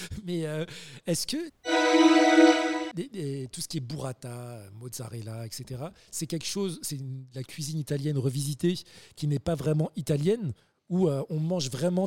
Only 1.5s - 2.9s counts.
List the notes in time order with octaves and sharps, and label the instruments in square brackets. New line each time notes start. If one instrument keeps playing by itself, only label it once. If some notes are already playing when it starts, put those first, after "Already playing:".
[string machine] D#4 E4 B4 F#5 B6